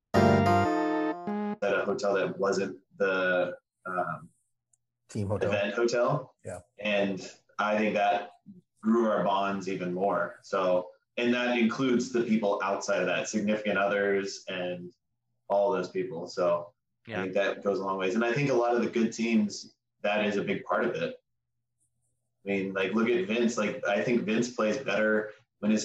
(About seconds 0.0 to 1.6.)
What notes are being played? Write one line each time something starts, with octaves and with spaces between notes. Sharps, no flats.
D2 G2 A#2 G3 A#4 F5
F3
D#4 A4
G#3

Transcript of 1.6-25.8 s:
at a hotel that wasn't the um, Team hotel. event hotel. Yeah. And I think that grew our bonds even more. So, and that includes the people outside of that, significant others and all those people. So Yeah. I think that goes a long ways. And I think a lot of the good teams, that is a big part of it. I mean, like look at Vince. Like I think Vince plays better when his